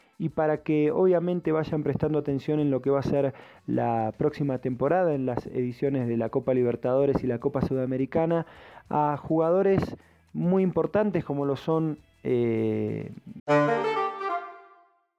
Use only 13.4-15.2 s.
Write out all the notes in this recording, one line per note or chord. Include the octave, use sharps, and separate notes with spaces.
D3
A#3
G4
A4
G4
G4
F4